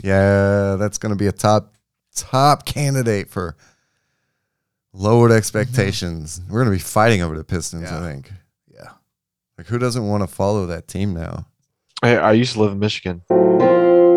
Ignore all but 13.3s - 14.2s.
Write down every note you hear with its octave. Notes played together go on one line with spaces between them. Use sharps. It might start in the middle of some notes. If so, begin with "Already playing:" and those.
Already playing: A2 F#3 A3 C4 F4
F3 C4 F4